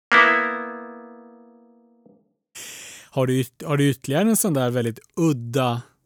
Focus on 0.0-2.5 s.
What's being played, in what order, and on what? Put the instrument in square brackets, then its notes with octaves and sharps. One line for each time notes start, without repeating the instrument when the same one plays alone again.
[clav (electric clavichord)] A#3 B3 E4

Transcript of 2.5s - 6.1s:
har, du, har du ytterligare en sån där väldigt udda